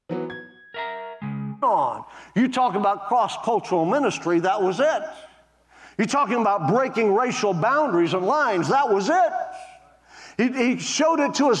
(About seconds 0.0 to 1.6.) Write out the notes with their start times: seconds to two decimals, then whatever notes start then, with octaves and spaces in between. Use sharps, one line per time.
0.09 E3 F#3 B3
0.30 G#6
0.74 A#4 E5 A#5
1.22 C#3 G#3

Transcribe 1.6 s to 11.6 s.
on. You talk about cross cultural ministry, that was it. You're talking about breaking racial boundaries and lines, that was it. He, he showed it to us